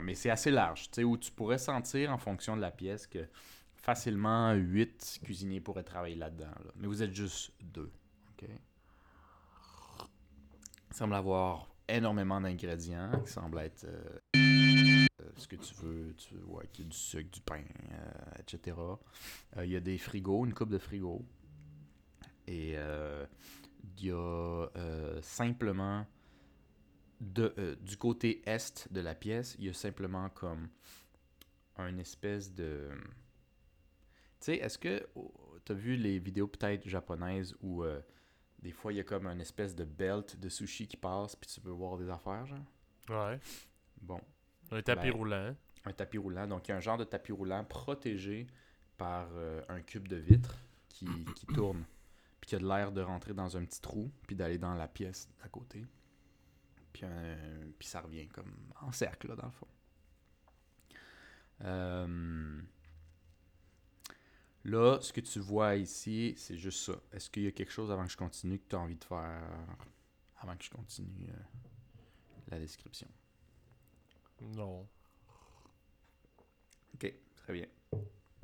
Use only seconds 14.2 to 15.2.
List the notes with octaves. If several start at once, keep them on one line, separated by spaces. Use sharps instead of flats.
D3 C4